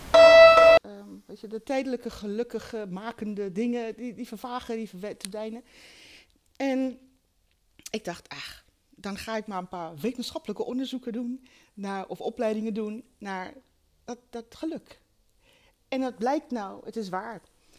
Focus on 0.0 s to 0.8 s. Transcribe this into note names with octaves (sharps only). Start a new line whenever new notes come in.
E5
E5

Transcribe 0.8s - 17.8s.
Um, weet je, de tijdelijke, gelukkige, makende dingen, die, die vervagen, die verdwijnen. En ik dacht, ach, dan ga ik maar een paar wetenschappelijke onderzoeken doen, naar, of opleidingen doen naar dat, dat geluk. En dat blijkt nou, het is waar.